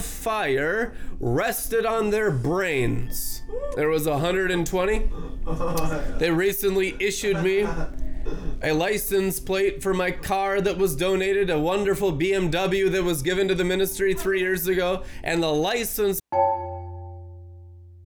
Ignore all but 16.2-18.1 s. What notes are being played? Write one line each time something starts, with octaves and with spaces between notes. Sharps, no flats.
F2 C#5 G5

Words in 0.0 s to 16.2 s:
fire rested on their brains. There was 120. They recently issued me a license plate for my car that was donated, a wonderful BMW that was given to the ministry three years ago, and the license